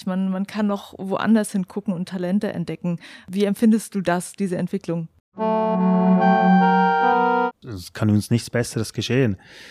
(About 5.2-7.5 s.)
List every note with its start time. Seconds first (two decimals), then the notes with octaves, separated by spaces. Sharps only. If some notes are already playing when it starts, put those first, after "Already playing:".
5.38 F#3 A3
5.79 A3
6.20 G5
6.61 A#4
7.02 B3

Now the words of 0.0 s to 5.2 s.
Man, man kann noch woanders hingucken und Talente entdecken. Wie empfindest du das, diese Entwicklung?